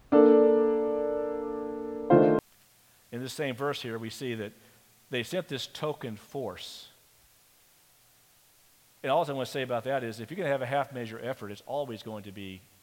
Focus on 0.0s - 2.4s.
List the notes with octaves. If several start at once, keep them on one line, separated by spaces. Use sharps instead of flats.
A#3 D4 A4 D5
D#3 A3 D4 F4 C5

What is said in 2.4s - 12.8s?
in this same verse here, we see that they sent this token force. And all I want to say about that is if you're going to have a half measure effort, it's always going to be